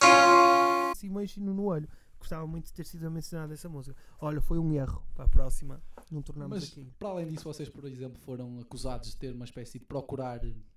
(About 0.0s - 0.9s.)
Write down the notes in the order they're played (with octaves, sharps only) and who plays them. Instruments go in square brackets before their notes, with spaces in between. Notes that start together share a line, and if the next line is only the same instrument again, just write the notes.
[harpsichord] C#4 F4